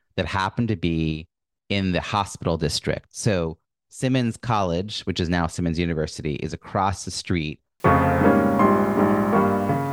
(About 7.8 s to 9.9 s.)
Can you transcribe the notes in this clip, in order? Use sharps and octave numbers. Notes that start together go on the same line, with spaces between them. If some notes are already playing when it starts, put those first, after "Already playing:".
F1 F2 C#3 F3 C#6
G#2 G3 A#3 C#4
A#1 G#2 G3 C6
A#1 G#2 G3
G2 G3 A#3 C#6
C#3